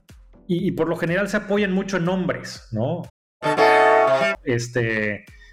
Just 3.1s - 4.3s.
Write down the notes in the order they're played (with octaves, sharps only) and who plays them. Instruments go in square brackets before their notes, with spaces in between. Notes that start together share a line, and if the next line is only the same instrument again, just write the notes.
[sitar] B2 D3 A4 [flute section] D#5 A5
[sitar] B2 C#4 E4 [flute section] A4 D#5 F#5
[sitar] C3
G3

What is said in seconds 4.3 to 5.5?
Este,